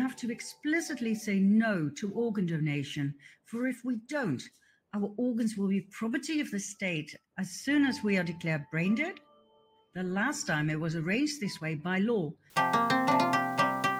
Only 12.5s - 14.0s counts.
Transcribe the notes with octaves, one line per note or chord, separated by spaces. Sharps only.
C3 F3 G4
A#3
C4
C3 F3 D4
F4
G4
C3 G3 G4
G4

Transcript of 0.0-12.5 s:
have to explicitly say no to organ donation, for if we don't, our organs will be property of the state as soon as we are declared brain dead? The last time it was arranged this way by law